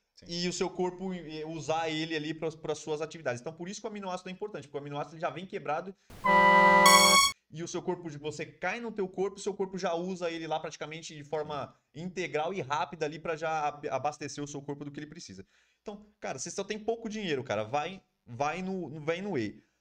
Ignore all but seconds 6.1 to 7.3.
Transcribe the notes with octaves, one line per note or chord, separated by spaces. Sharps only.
F3 G3 B5
C#6